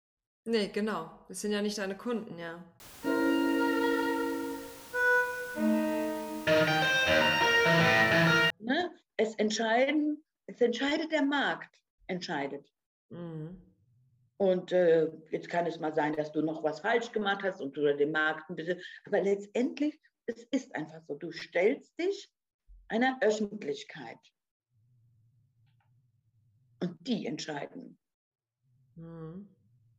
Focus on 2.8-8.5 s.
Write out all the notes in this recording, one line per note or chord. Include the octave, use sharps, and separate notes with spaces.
C#4 E4 A#4 C5
B4
A3 D#4
D#3
G5
C5
D#2
A#5
A#4
E3
A2
E3
A#4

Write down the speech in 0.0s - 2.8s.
Nee, genau. Das sind ja nicht deine Kunden, ja.